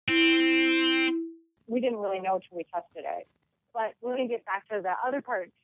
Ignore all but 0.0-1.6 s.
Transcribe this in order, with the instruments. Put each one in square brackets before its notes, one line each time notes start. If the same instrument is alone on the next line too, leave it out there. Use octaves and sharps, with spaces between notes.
[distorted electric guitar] C4 [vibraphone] E4